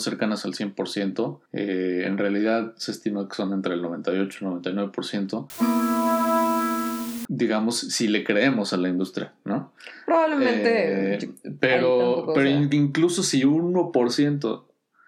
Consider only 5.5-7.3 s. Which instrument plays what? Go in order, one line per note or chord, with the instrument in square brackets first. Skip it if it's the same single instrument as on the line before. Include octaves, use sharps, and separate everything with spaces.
[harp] A#3 B3 D6 [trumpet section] E4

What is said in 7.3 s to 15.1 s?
Digamos, si le creemos a la industria, ¿no? Probablemente. Eh, pero, pero incluso si 1%